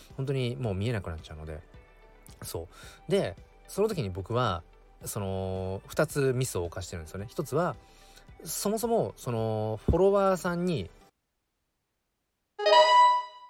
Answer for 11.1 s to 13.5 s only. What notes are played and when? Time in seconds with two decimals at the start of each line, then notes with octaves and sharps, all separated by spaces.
12.59 G#4
12.66 D#5
12.72 B5